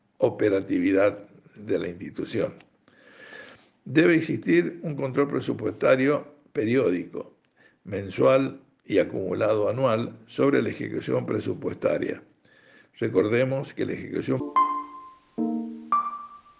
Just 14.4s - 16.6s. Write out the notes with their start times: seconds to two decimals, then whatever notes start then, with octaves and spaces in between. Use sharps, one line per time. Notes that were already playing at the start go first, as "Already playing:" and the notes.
Already playing: D4 F4 A4
14.56 C6
15.38 A#3 D#4 A4
15.92 D6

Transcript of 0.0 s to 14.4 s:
operatividad de la institución. Debe existir un control presupuestario periódico, mensual y acumulado anual sobre la ejecución presupuestaria. Recordemos que la ejecución